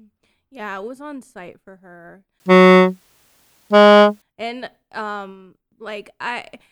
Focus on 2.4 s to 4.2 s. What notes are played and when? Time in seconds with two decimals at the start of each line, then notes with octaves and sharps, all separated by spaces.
2.49 F#3
3.73 G#3